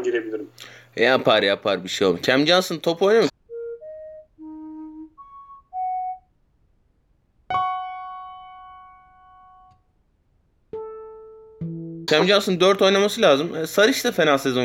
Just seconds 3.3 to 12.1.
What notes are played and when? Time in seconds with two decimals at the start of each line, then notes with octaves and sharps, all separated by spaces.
3.49 A#4
3.80 D#5
4.38 D#4
5.18 C#6
5.72 F#5
7.50 F#5 C#6
10.73 A4
11.61 E3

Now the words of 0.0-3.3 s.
girebilirim. Yapar yapar bir şey olmuyor. Cam Johnson top oynamıyor.